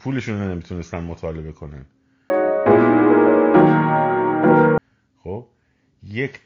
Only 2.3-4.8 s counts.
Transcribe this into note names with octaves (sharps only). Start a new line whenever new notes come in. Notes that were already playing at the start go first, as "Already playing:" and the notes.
Already playing: G#3 D#4 F#4 C#5 D#5
D#5
A#2 G#3 B3 E4
D#4
G#4
A#4
C#5
B4
D#3 F#3 A#3
D#3 F#3 A#3 B4
A#4
B4